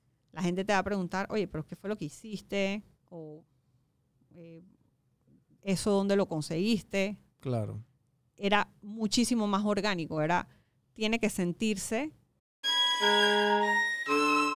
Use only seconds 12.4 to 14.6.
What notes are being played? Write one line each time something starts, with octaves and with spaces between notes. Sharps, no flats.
B5 G#6
G#3 A#5
A#6
D3 C6 E6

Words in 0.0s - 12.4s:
La gente te va a preguntar, oye, pero ¿qué fue lo que hiciste? O eh, eso dónde lo conseguiste Claro. era muchísimo más orgánico, era, tiene que sentirse